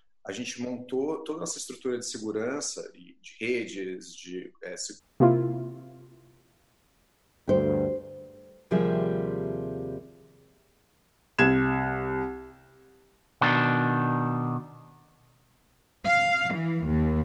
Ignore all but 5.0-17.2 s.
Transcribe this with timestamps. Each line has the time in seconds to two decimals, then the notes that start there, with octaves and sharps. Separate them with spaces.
5.20 C3 A#3 E4 F4
7.48 D2 G2 G4 C5
8.71 D#2 C3 F3 G3 G#4 E5
11.39 C2 G#6 E7
13.41 B2 D#3 D4
16.05 F5
16.55 E3
16.86 D#2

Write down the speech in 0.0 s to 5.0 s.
a gente montou toda nossa estrutura de segurança, de redes, de, é,